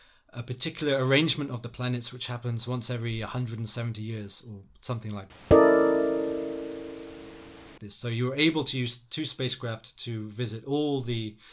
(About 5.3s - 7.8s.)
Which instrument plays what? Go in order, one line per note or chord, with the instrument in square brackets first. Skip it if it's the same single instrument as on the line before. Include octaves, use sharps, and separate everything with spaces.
[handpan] C#4 E4 A4 A#4 D5 D#5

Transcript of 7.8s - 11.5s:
this so you're able to use two spacecraft to visit all the